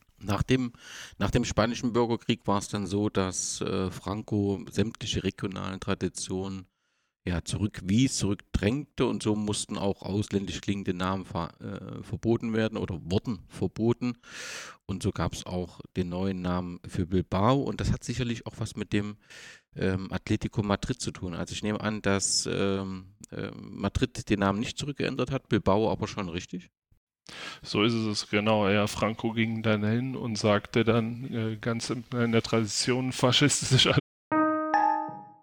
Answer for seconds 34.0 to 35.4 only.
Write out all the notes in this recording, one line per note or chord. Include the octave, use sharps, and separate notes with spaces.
D#4
G#5 A5